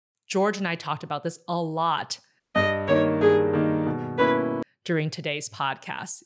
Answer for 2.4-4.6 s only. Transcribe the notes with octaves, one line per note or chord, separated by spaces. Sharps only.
G2 D#5
D#3 A#3 D#4 C#5
G2 G#4
D#3 A#3 D#4
B2
A#3 C#4 E4 B4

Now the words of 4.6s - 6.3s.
during today's podcast.